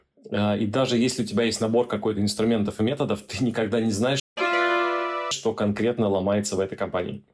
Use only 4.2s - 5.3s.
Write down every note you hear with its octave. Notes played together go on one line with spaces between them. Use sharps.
F4 D5
E5
B4 D5